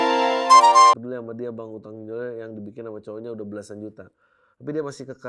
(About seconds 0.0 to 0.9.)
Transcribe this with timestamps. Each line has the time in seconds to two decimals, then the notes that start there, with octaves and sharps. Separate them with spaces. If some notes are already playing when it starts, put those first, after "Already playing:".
Already playing: C4 E4 A#4 F5 A5
0.50 F4 A#4 D5 G5 C6
0.62 A#5
0.74 C6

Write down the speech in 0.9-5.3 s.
peduli sama dia bang utang pinjolnya yang dibikin sama cowoknya udah belasan juta tapi dia masih keke